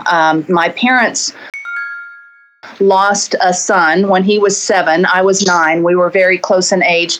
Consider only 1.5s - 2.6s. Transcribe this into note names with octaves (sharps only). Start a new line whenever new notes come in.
C#7
F6
G#6